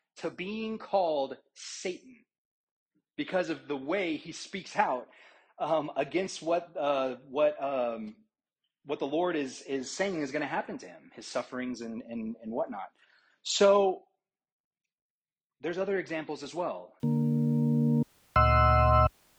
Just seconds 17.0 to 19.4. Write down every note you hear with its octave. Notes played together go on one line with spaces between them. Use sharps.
D3 A#3
D2 A#2 D#5 F#5 C6 E6